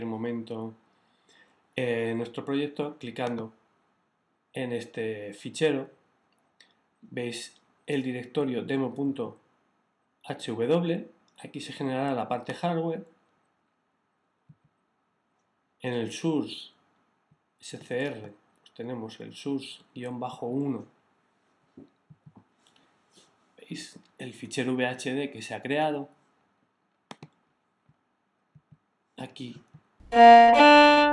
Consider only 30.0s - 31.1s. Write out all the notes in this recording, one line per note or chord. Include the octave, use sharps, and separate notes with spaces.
A#3
D4